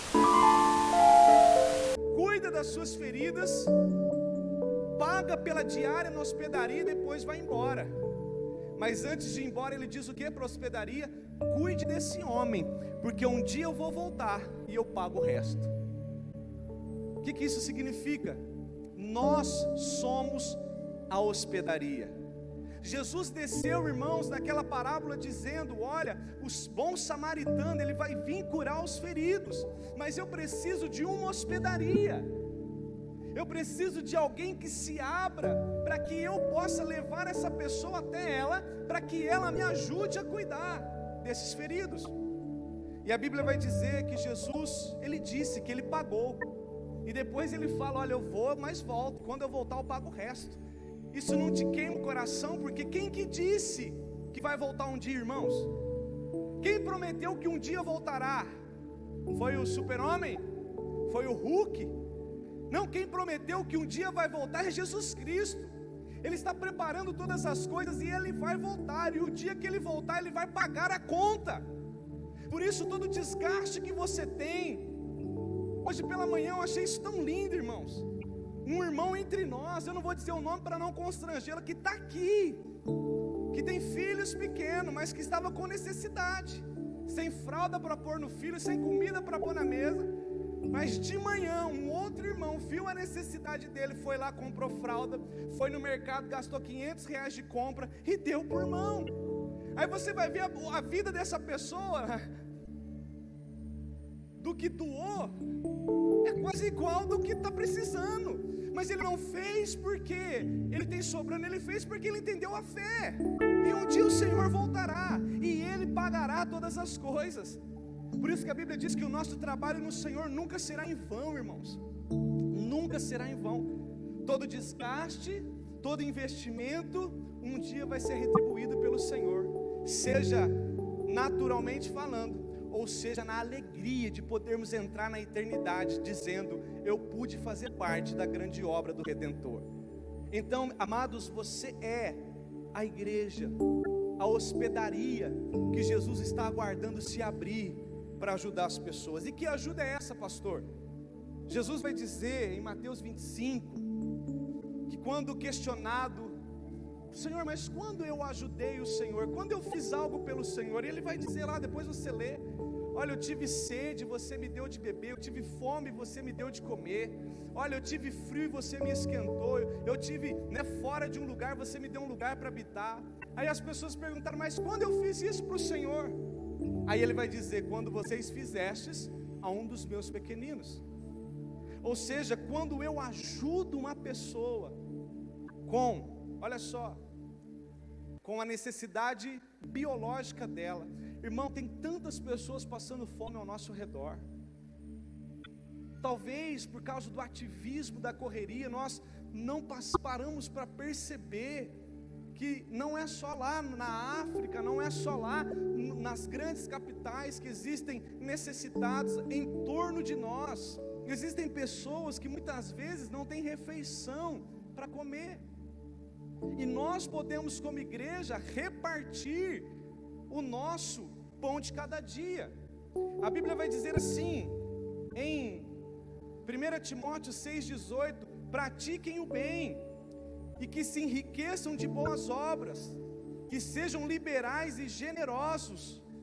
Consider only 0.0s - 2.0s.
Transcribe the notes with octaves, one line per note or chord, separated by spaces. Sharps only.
A3 D4 F4 A4 B5
D6
C6
A5
F5
G#5
F5
D4 A4 E5
C5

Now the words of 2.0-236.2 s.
cuida das suas feridas, paga pela diária na hospedaria e depois vai embora. Mas antes de ir embora, ele diz o que para hospedaria? Cuide desse homem, porque um dia eu vou voltar e eu pago o resto. O que, que isso significa? Nós somos a hospedaria. Jesus desceu, irmãos, naquela parábola dizendo: Olha, os bons samaritanos, ele vai vir curar os feridos, mas eu preciso de uma hospedaria. Eu preciso de alguém que se abra para que eu possa levar essa pessoa até ela, para que ela me ajude a cuidar desses feridos. E a Bíblia vai dizer que Jesus, ele disse que ele pagou. E depois ele fala: Olha, eu vou, mas volto. Quando eu voltar, eu pago o resto. Isso não te queima o coração, porque quem que disse que vai voltar um dia, irmãos? Quem prometeu que um dia voltará? Foi o super-homem? Foi o Hulk? Não, quem prometeu que um dia vai voltar é Jesus Cristo. Ele está preparando todas as coisas e ele vai voltar. E o dia que ele voltar, ele vai pagar a conta. Por isso, todo desgaste que você tem. Hoje pela manhã eu achei isso tão lindo, irmãos. Um irmão entre nós, eu não vou dizer o nome para não constrangê-lo, que está aqui, que tem filhos pequenos, mas que estava com necessidade, sem fralda para pôr no filho, sem comida para pôr na mesa. Mas de manhã, um outro irmão viu a necessidade dele, foi lá, comprou fralda, foi no mercado, gastou 500 reais de compra e deu por mão. Aí você vai ver a, a vida dessa pessoa, do que doou, é quase igual do que está precisando. Mas ele não fez porque ele tem sobrando, ele fez porque ele entendeu a fé. E um dia o Senhor voltará e ele pagará todas as coisas. Por isso que a Bíblia diz que o nosso trabalho no Senhor nunca será em vão, irmãos. Nunca será em vão. Todo desgaste, todo investimento, um dia vai ser retribuído pelo Senhor. Seja naturalmente falando, ou seja, na alegria de podermos entrar na eternidade, dizendo: Eu pude fazer parte da grande obra do Redentor. Então, amados, você é a igreja, a hospedaria que Jesus está aguardando se abrir para ajudar as pessoas. E que ajuda é essa, pastor? Jesus vai dizer em Mateus 25 que quando questionado, Senhor, mas quando eu ajudei o Senhor, quando eu fiz algo pelo Senhor, ele vai dizer lá, depois você lê, Olha, eu tive sede, você me deu de beber. Eu tive fome, você me deu de comer. Olha, eu tive frio e você me esquentou. Eu tive né, fora de um lugar, você me deu um lugar para habitar. Aí as pessoas perguntaram, mas quando eu fiz isso para o Senhor? Aí ele vai dizer: quando vocês fizestes a um dos meus pequeninos. Ou seja, quando eu ajudo uma pessoa com, olha só, com a necessidade biológica dela. Irmão, tem tantas pessoas passando fome ao nosso redor. Talvez por causa do ativismo da correria, nós não paramos para perceber que não é só lá na África, não é só lá nas grandes capitais que existem necessitados em torno de nós. Existem pessoas que muitas vezes não têm refeição para comer. E nós podemos, como igreja, repartir o nosso pão de cada dia. A Bíblia vai dizer assim, em 1 Timóteo 6,18: pratiquem o bem e que se enriqueçam de boas obras, que sejam liberais e generosos